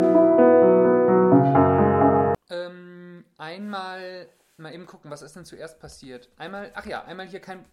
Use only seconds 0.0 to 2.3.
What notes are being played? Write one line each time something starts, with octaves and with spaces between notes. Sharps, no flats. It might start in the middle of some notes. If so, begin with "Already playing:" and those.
Already playing: F#3 B3 E4
E4
B3
F#3
B3
F#3
C#3
F#2
G#3
F#2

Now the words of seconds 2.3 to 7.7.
Ähm, einmal, mal eben gucken, was ist denn zuerst passiert? Einmal, ach ja, einmal hier kein.